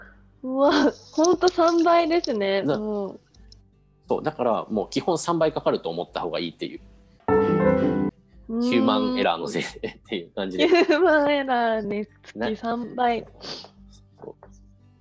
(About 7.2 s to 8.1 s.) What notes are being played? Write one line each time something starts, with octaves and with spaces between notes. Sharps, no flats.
G2 A4
E3 G3
C5
F2 B4
D3 G3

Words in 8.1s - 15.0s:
う。ヒューマンエラーのせいでっていう感じで。ヒューマンエラーにつきな3倍。